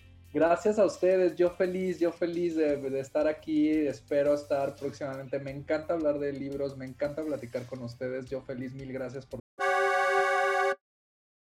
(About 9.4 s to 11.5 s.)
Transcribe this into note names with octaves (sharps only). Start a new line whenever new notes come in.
G4 C#5 F#5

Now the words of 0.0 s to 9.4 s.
Gracias a ustedes, yo feliz, yo feliz de, estar aquí, espero estar próximamente. Me encanta hablar de libros, me encanta platicar con ustedes, yo feliz, mil gracias por